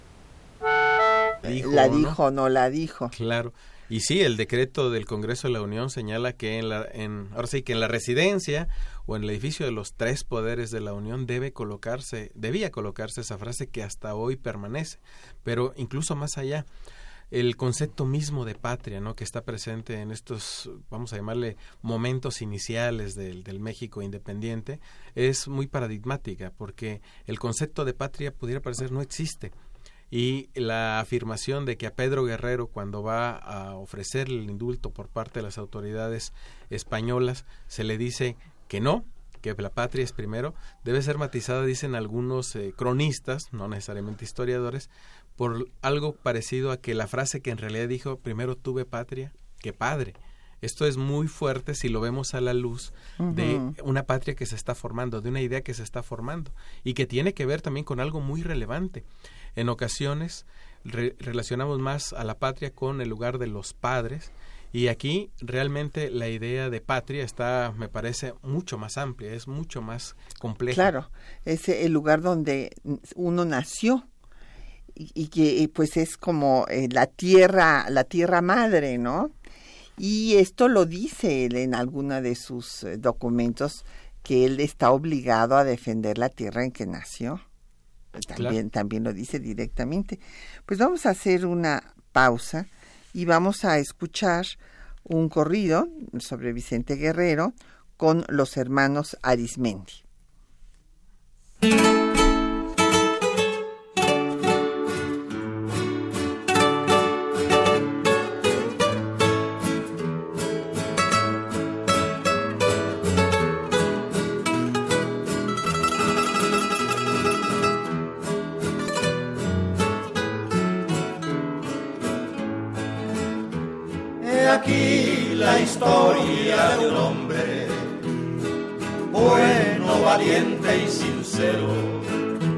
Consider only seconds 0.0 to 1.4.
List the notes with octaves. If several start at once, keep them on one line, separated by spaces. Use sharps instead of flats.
A4 F#5
E5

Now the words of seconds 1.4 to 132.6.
dijo. La o dijo o no la dijo. Claro. Y sí, el decreto del Congreso de la Unión señala que en la, en, ahora sí, que en la residencia o en el edificio de los tres poderes de la Unión debe colocarse, debía colocarse esa frase que hasta hoy permanece. Pero incluso más allá, el concepto mismo de patria, ¿no? que está presente en estos, vamos a llamarle, momentos iniciales del, del, México independiente, es muy paradigmática, porque el concepto de patria pudiera parecer no existe. Y la afirmación de que a Pedro Guerrero, cuando va a ofrecer el indulto por parte de las autoridades españolas, se le dice que no, que la patria es primero, debe ser matizada, dicen algunos eh, cronistas, no necesariamente historiadores, por algo parecido a que la frase que en realidad dijo primero tuve patria que padre. Esto es muy fuerte si lo vemos a la luz uh -huh. de una patria que se está formando, de una idea que se está formando y que tiene que ver también con algo muy relevante. En ocasiones re relacionamos más a la patria con el lugar de los padres y aquí realmente la idea de patria está, me parece, mucho más amplia, es mucho más compleja. Claro, es el lugar donde uno nació y, y que pues es como eh, la tierra, la tierra madre, ¿no? Y esto lo dice él en alguno de sus eh, documentos que él está obligado a defender la tierra en que nació. También, claro. también lo dice directamente. Pues vamos a hacer una pausa y vamos a escuchar un corrido sobre Vicente Guerrero con los hermanos Arismendi. Valiente y sincero.